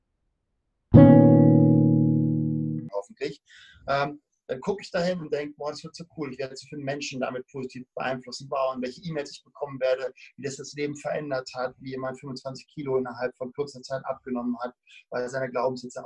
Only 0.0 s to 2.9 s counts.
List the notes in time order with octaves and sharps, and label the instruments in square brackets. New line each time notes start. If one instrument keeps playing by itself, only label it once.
[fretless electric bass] A#2 D#3 B3 C#4